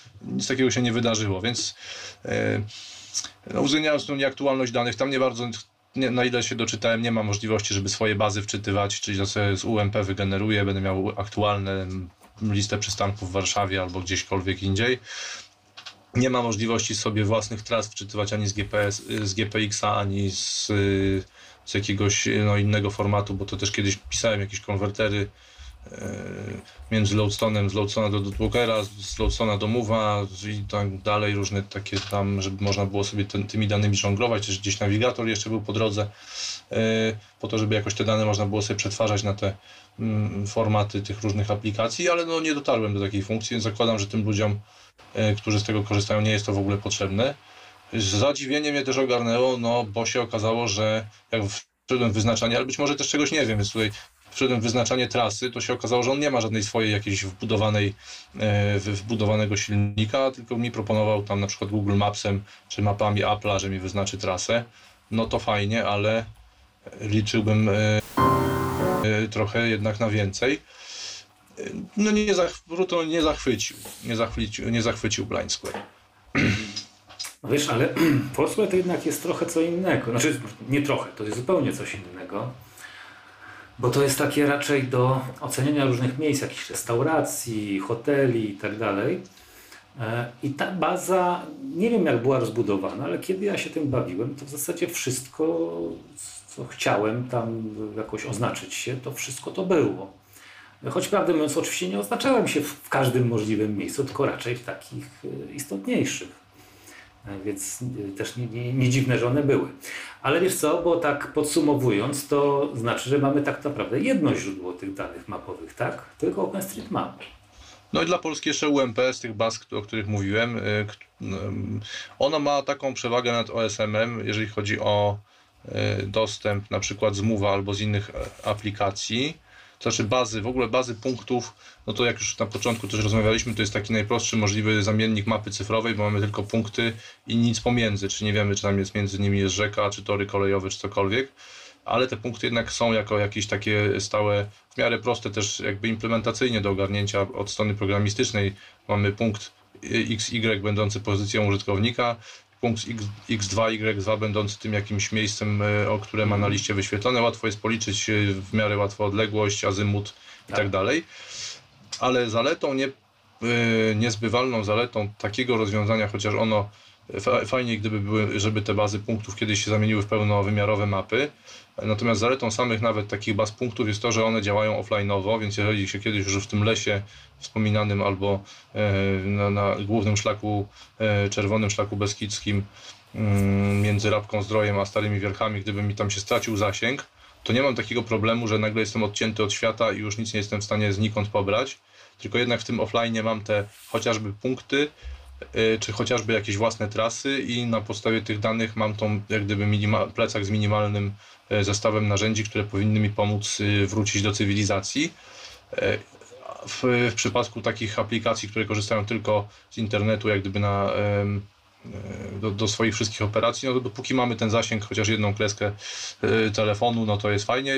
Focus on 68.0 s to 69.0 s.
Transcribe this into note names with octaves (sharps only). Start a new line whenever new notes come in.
F#1 E2 C3 C6
D3 F#3 B3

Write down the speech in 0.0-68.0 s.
nic takiego się nie wydarzyło, więc e, no, uwzględniając tą nieaktualność danych, tam nie bardzo nie, na ile się doczytałem, nie ma możliwości, żeby swoje bazy wczytywać, czyli to sobie z UMP wygeneruję, będę miał aktualne listę przystanków w Warszawie albo gdzieśkolwiek indziej nie ma możliwości sobie własnych tras wczytywać ani z, GPS, z GPX-a, ani z, z jakiegoś no, innego formatu, bo to też kiedyś pisałem jakieś konwertery e, między Loadstone'em, z Loadstone'a do Dotwalkera, z Loadstone'a do Move'a i tak dalej, różne takie tam, żeby można było sobie ten, tymi danymi żonglować, też gdzieś nawigator jeszcze był po drodze, e, po to, żeby jakoś te dane można było sobie przetwarzać na te mm, formaty tych różnych aplikacji, ale no nie dotarłem do takiej funkcji, więc zakładam, że tym ludziom którzy z tego korzystają, nie jest to w ogóle potrzebne. Zadziwienie mnie też ogarnęło, no bo się okazało, że jak wszedłem w wyznaczanie, ale być może też czegoś nie wiem, więc tutaj wszedłem w wyznaczanie trasy, to się okazało, że on nie ma żadnej swojej jakiejś wbudowanej, e, wbudowanego silnika, tylko mi proponował tam na przykład Google Mapsem czy mapami Apple'a, że mi wyznaczy trasę. No to fajnie, ale liczyłbym e,